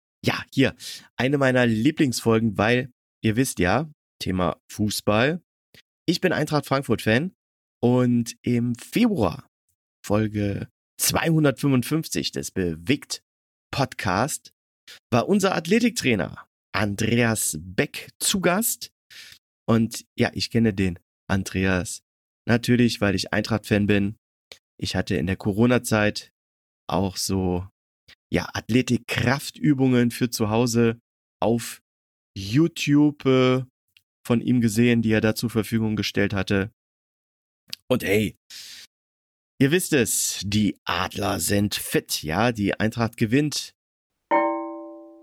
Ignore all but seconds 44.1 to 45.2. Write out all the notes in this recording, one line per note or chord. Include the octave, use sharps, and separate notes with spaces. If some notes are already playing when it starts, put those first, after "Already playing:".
E4 A4 D5 G5 C6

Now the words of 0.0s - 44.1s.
ja, hier, eine meiner Lieblingsfolgen, weil ihr wisst ja, Thema Fußball. Ich bin Eintracht Frankfurt Fan und im Februar Folge 255 des Bewegt Podcast war unser Athletiktrainer Andreas Beck zu Gast. Und ja, ich kenne den Andreas natürlich, weil ich Eintracht-Fan bin. Ich hatte in der Corona-Zeit auch so, ja, Athletik-Kraftübungen für zu Hause auf YouTube äh, von ihm gesehen, die er da zur Verfügung gestellt hatte. Und hey, ihr wisst es, die Adler sind fit, ja, die Eintracht gewinnt